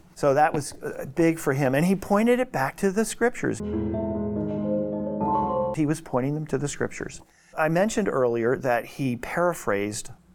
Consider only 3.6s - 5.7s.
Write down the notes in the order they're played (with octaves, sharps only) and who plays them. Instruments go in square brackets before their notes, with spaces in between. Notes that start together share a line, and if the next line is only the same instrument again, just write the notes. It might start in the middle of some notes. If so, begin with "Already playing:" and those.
Already playing: [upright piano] E1 G#3
A2
[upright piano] A2 [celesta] E4 E5
[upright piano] G#3
[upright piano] D#3 [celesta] D#4 D#5
[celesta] D#4 D#5
[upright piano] G#3
[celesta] C5
[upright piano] G#3
[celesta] D#4 D#5
[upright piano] G#3
[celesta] C#5
[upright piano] C2 [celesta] A4 A5
[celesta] C6
C#5 C#6
[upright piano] C2
[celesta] C5 C6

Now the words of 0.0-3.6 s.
So that was uh, big for him. And he pointed it back to the scriptures.